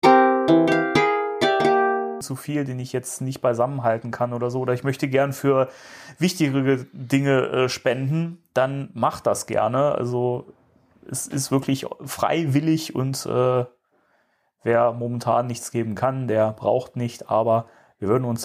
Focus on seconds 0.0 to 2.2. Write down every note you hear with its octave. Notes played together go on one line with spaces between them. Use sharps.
C4 G4 A#4 A#5
E3
G4 F5
G#4 A#4 F5 B5
G4 D5 E5
A#3 G4